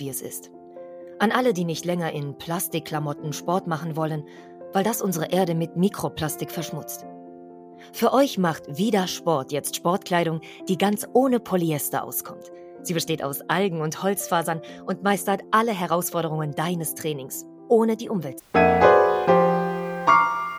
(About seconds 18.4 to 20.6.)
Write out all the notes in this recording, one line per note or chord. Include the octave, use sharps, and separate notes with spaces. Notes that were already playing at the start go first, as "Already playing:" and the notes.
F2 A#3 E5 F#5 G#6 D#7
F#4 G#4 B4 C5 D5
F3 G4 C5
A#5 C#6 D6 F6 C7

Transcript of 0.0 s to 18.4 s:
wie es ist. An alle, die nicht länger in Plastikklamotten Sport machen wollen, weil das unsere Erde mit Mikroplastik verschmutzt. Für euch macht Vida Sport jetzt Sportkleidung, die ganz ohne Polyester auskommt. Sie besteht aus Algen und Holzfasern und meistert alle Herausforderungen deines Trainings, ohne die Umwelt